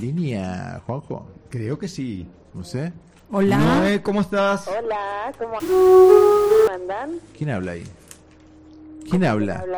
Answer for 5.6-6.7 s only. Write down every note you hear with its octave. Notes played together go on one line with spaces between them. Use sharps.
E4
F#4
G#4
A4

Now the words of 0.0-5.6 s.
línea, Juanjo. Creo que sí. No sé. Hola. Noé, ¿cómo estás? Hola, ¿cómo